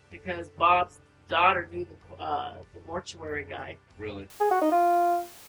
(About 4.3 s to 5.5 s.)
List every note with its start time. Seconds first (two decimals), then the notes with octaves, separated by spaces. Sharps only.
4.40 G#4
4.51 F#4
4.61 D#4
4.72 F4